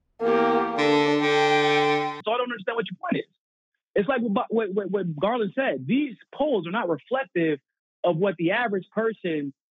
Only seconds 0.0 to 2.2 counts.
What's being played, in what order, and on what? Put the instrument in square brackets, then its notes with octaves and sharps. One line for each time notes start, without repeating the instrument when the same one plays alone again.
[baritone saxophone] E2 [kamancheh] A#3 G4
[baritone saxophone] D3 [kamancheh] D4
[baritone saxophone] D3 [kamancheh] G5